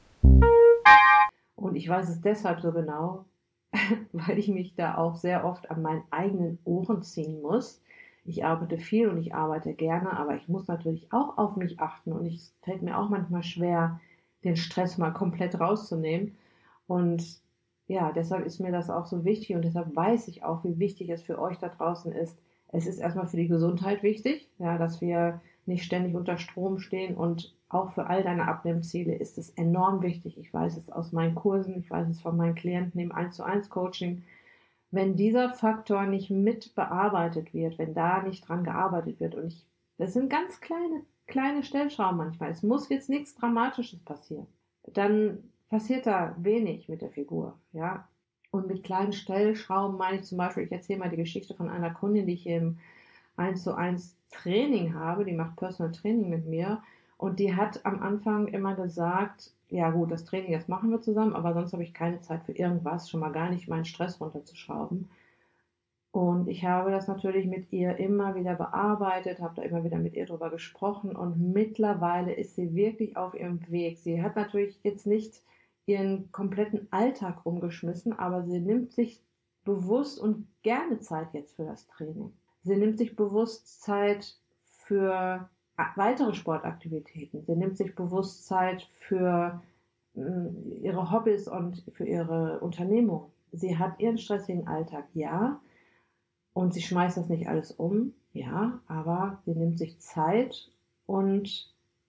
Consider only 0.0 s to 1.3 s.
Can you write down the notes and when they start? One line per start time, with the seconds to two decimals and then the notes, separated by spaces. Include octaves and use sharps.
0.23 C2
0.42 A#4
0.85 G#5 C6 D6 G6 A#6 D7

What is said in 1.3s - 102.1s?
Und ich weiß es deshalb so genau, weil ich mich da auch sehr oft an meinen eigenen Ohren ziehen muss. Ich arbeite viel und ich arbeite gerne, aber ich muss natürlich auch auf mich achten und es fällt mir auch manchmal schwer, den Stress mal komplett rauszunehmen. Und ja, deshalb ist mir das auch so wichtig und deshalb weiß ich auch, wie wichtig es für euch da draußen ist. Es ist erstmal für die Gesundheit wichtig, ja, dass wir nicht ständig unter Strom stehen und auch für all deine Abnehmziele ist es enorm wichtig. Ich weiß es aus meinen Kursen, ich weiß es von meinen Klienten im 1 zu 1 Coaching. Wenn dieser Faktor nicht mit bearbeitet wird, wenn da nicht dran gearbeitet wird und ich, das sind ganz kleine, kleine Stellschrauben manchmal. Es muss jetzt nichts Dramatisches passieren. Dann passiert da wenig mit der Figur, ja. Und mit kleinen Stellschrauben meine ich zum Beispiel, ich erzähle mal die Geschichte von einer Kundin, die ich im 1 zu 1 Training habe, die macht Personal Training mit mir und die hat am Anfang immer gesagt, ja gut, das Training, das machen wir zusammen, aber sonst habe ich keine Zeit für irgendwas, schon mal gar nicht meinen Stress runterzuschrauben. Und ich habe das natürlich mit ihr immer wieder bearbeitet, habe da immer wieder mit ihr drüber gesprochen und mittlerweile ist sie wirklich auf ihrem Weg. Sie hat natürlich jetzt nicht ihren kompletten Alltag umgeschmissen, aber sie nimmt sich bewusst und gerne Zeit jetzt für das Training. Sie nimmt sich bewusst Zeit für weitere Sportaktivitäten. Sie nimmt sich bewusst Zeit für mm, ihre Hobbys und für ihre Unternehmung. Sie hat ihren stressigen Alltag, ja. Und sie schmeißt das nicht alles um, ja, aber sie nimmt sich Zeit und